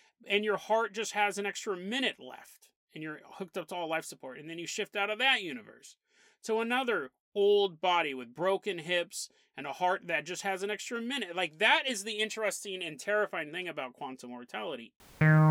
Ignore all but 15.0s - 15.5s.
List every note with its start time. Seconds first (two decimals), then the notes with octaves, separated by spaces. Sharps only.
15.21 D#3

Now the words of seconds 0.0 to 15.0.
and your heart just has an extra minute left and you're hooked up to all life support. And then you shift out of that universe to another old body with broken hips and a heart that just has an extra minute. Like that is the interesting and terrifying thing about quantum immortality.